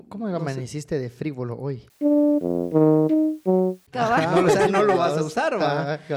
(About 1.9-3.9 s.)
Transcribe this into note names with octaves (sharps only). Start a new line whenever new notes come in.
D4
F2
D#3
D#4
F#3